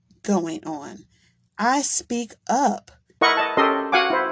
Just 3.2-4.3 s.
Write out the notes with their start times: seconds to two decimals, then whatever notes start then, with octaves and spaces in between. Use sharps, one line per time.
3.21 E4 A#4 D#5 F#5 C#6
3.37 D#5 A5
3.57 C#4 G4 A4 A#4 D#5 C6
3.92 F#4 F5 F#5 G#5 D6
4.10 E4 C5